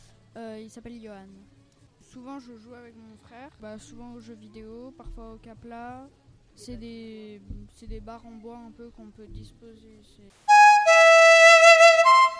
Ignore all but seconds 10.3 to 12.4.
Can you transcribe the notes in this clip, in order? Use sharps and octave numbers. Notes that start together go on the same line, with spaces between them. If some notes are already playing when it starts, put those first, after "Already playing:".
G#5
E5
C6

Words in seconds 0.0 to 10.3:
Il s'appelle Johan. Souvent je joue avec mon frère, bah, souvent aux jeux vidéo, parfois au capla. C'est des, c'est des barres en bois un peu qu'on peut disposer